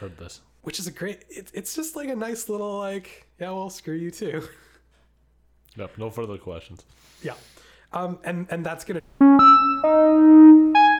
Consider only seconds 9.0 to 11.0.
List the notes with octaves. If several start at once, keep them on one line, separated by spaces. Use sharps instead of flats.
C#4
E6
D#4
G#5